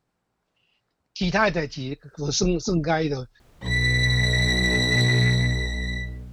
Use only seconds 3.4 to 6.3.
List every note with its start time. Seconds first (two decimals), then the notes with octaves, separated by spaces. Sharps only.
3.63 B1 B6